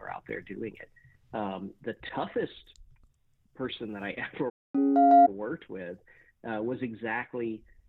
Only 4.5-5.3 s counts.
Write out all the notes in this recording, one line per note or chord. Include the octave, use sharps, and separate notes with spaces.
C#4 G#4
F5
F5